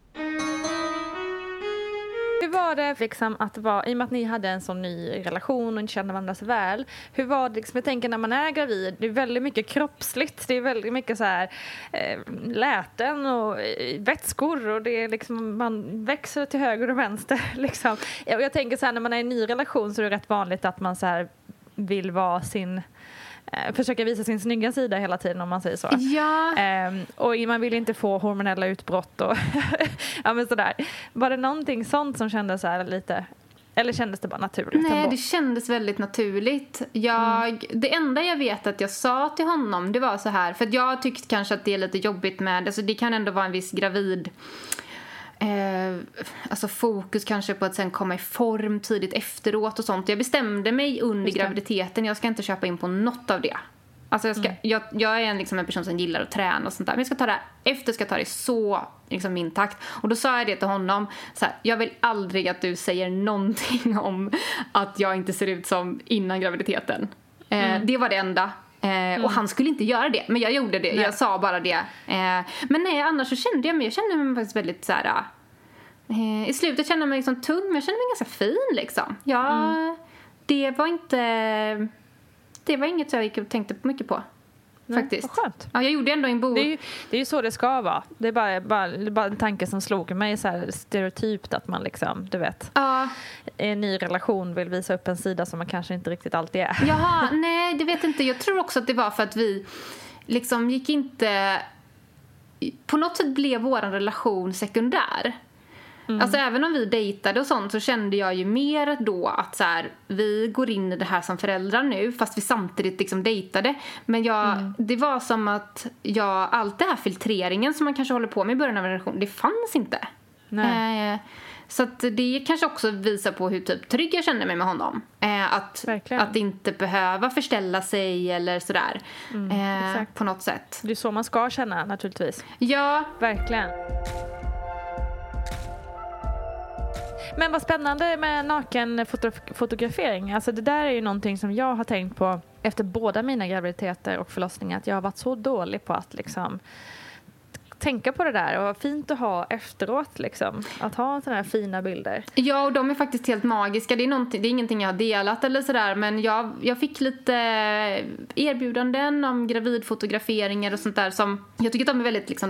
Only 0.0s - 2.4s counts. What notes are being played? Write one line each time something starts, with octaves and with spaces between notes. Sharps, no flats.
D#4
C#4
D#4 E4
F#4
G#4
A#4